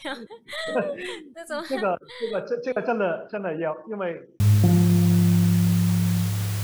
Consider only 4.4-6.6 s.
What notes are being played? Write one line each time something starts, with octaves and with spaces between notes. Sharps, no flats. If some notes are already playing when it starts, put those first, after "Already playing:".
Already playing: G#2
F3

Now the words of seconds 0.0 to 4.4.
那种 这个这个这这个真的真的要，因为